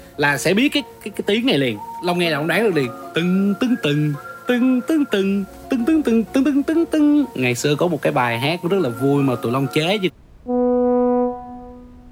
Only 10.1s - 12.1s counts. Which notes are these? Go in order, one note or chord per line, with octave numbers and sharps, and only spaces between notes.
B3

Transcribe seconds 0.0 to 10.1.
là sẽ biết cái cái, cái tiếng này liền. Long nghe là ông đoán được liền. Tưng tưng tưng tưng tưng tưng tưng tưng tưng tưng tưng tưng tưng. Ngày xưa có một cái bài hát rất là vui mà tụi Long chế với